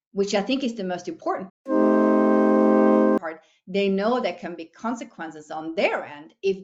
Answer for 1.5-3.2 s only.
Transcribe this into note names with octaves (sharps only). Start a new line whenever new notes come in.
A3 C4 D#4 G4 C5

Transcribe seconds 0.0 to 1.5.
which I think is the most important